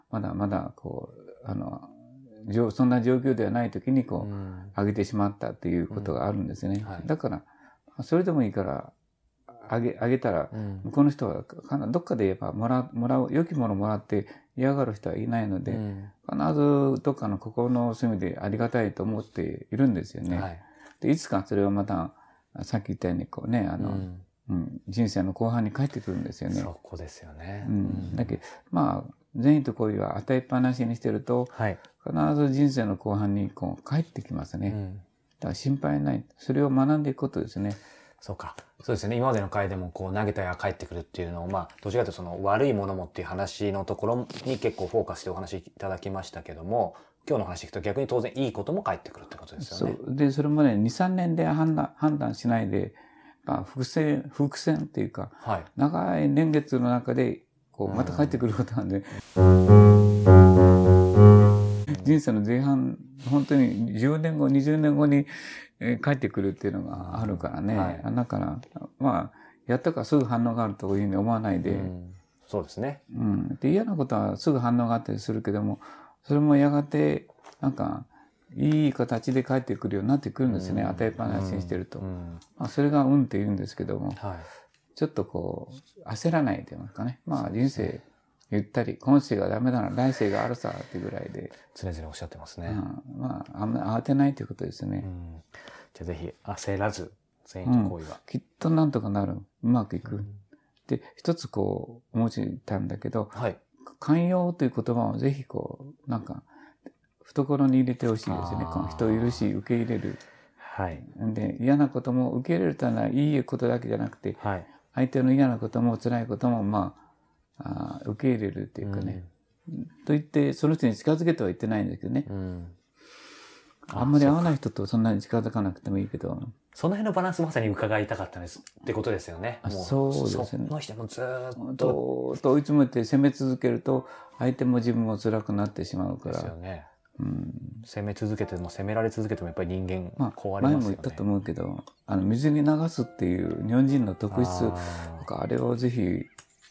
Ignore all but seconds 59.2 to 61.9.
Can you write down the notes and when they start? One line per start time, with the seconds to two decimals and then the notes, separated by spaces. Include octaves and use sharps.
59.37 F#2
59.67 G#2
60.26 F#2
60.56 F#2
60.85 F#2
61.15 G#2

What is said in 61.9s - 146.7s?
人生の前半、本当に10年後、20年後に、え帰ってくるっていうのがあるからね。はい、だから、まあ、やったからすぐ反応があるというふうに思わないで、うん、そうですね。うん。で、嫌なことはすぐ反応があったりするけども、それもやがて、なんか、いい形で帰ってくるようになってくるんですね。与えっぱなしにしてると。まあ、それが運って言うんですけども、はい、ちょっとこう、焦らないと言いますかね。まあ、人生、ゆったり、今世がダメなら来世があるさってぐらいで。常々おっしゃってますね。うん、まあ、あんま慌てないということですね。うん、じゃあぜひ焦らず、善意と行為は、うん、きっとなんとかなる。うまくいく。うん、で、一つこう、思いたんだけど、はい。寛容という言葉をぜひこう、なんか、懐に入れてほしいですね。この人を許し、受け入れる。はい。で、嫌なことも受け入れるというのは、いいことだけじゃなくて、はい。相手の嫌なことも辛いことも、まあ、あ受け入れるっていうかね。うん、と言って、その人に近づけとは言ってないんだけどね。うん。あんまり合わない人とそんなに近づかなくてもいいけど。その辺のバランスまさに伺いたかったんです。ってことですよね。そうですね。その人もずっと。と追い詰めて攻め続けると、相手も自分も辛くなってしまうから。ですよね。うん、攻め続けても攻められ続けてもやっぱり人間壊れますよね。まあ、前も言ったと思うけど、あの、水に流すっていう日本人の特質とか、あれをぜひ、